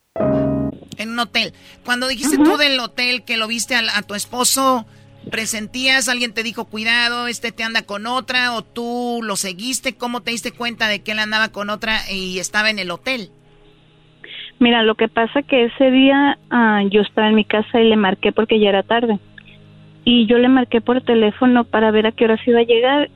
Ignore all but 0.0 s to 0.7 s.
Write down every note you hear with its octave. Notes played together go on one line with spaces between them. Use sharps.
E5
D#2 C#3 G#3 D#5